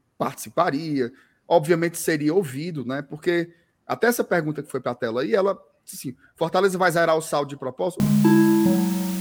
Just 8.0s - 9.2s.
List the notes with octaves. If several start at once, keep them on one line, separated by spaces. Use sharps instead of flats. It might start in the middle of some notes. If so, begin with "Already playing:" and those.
Already playing: D3 G#3
E4 A5
F#3